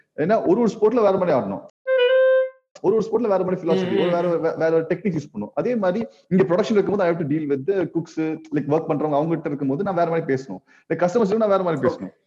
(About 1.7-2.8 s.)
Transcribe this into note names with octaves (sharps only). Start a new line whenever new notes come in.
C5
B4
C5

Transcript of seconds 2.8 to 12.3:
ஒரு ஒரு ஸ்போர்ட்ல வேற மாதிரி பிலாசபி ம். வேற வேற ஒரு டெக்னிக் யூஸ் பண்ணும் அதே மாதிரி இங்க ப்ரொடக்ஷன் இருக்கும்போது I have to deal with cooks like work பண்றவங்க அவங்க கிட்ட இருக்கும்போது நான் வேற மாதிரி பேசணும். லைக் கஸ்டமர்ஸ் நான் வேற மாதிரி பேசணும்.